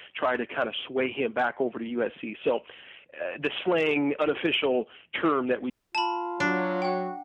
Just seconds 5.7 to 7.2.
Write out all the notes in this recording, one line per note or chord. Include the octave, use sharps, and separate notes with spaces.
F4 A5 B5
F#3 D4
F#4 F#5 G5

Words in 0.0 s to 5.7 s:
try to kind of sway him back over to USC. So. Uh, the slang unofficial term that we